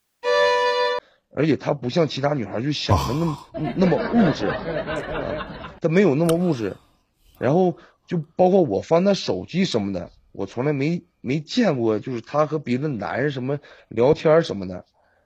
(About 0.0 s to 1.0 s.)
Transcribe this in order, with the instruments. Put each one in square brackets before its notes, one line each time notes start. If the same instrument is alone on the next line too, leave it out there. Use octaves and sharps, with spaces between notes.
[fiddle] B4 D5